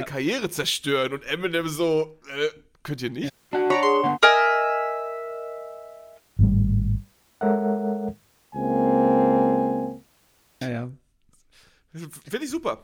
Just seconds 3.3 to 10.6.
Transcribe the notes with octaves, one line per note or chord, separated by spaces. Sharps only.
D4 F#4 F#5
C#5 D5 A#5 B5
G#4 C6
D3 B3 F#5
A#4 D#5 E5 G#5
G#1 A2 G3
G#3 A4 A#4 C#5 E5 F#5
C#2 A#3 C4 G#5